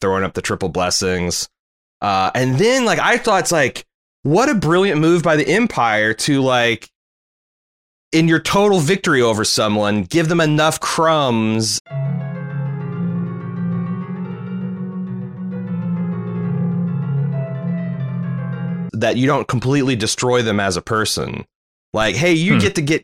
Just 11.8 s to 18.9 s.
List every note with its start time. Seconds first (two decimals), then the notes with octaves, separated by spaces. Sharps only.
11.86 C#3 E5 F5
12.05 F3 F#5
12.19 F3 C#5
12.34 C#3 C5
12.49 C#3 A4
12.65 F3 G#4
12.80 A#2 G4
12.92 F3 F4
13.03 F4
13.10 F3 F#4
13.26 A#2 F#4
13.40 A#2 G4
13.56 F3 G4
13.71 B2 F#4
13.86 F#3 G4
14.01 F#3 G#4
14.16 B2 A4
14.25 A#4
14.31 B2 A4
14.46 F#3 A#4
14.61 B2
14.76 F#3
14.92 F#3
15.07 B2
15.21 B2
15.36 F#3
15.51 A#2 B4
15.66 F3 A4
15.82 F3 A4
15.96 A#2 G#4
16.11 A#2 F#4
16.26 F3 A4
16.35 G#4
16.42 C#3 G4
16.53 F3 G#4
16.71 F3
16.87 C#3 A4
17.02 C#3 A#4
17.17 F3 B4
17.32 C3 E5
17.47 F3
17.55 D5
17.62 F3 E5
17.77 C3 D#5
17.93 C3
18.00 D5
18.08 F3
18.23 C3 C#5
18.37 E3 C5
18.52 E3 A#4
18.68 C3 G#4